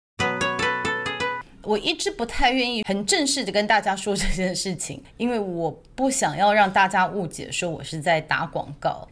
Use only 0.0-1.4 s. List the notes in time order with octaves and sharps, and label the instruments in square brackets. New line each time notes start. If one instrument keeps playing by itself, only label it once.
[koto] B2 F#3 B3 B4
C#5
A4 B4
A4
G#4
B4